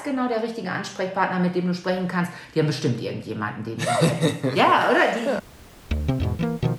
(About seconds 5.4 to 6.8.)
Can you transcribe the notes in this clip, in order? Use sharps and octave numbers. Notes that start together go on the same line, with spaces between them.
D2
C3 C4
E2 G#2 B2
E3 F#3 A#3
B2 D#3 F3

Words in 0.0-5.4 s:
genau der richtige Ansprechpartner, mit dem du sprechen kannst. Die haben bestimmt irgendjemanden, den Ja, oder?